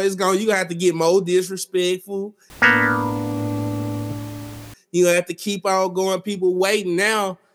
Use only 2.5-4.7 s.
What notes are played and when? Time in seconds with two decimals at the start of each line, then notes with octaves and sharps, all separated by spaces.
2.62 A2 A#3 B3 D4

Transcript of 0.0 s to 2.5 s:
It's going. You gonna have to get more disrespectful.